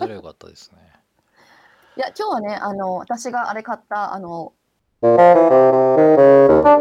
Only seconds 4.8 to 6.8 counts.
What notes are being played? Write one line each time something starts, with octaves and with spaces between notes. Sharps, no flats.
A#2
F3
E3
C3
C3
D#3
C#3
D#2
D4